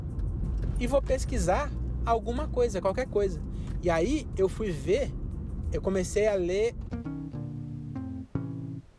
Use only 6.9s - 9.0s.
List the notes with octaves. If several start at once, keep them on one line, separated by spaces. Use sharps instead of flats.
A#1 E2 A#3
B1 D#3 C#4
D1 A#2 D3
F2 A2 C4
A2 C3 E3 C#4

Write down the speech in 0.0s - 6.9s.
e vou pesquisar alguma coisa, qualquer coisa. E aí eu fui ver, eu comecei a ler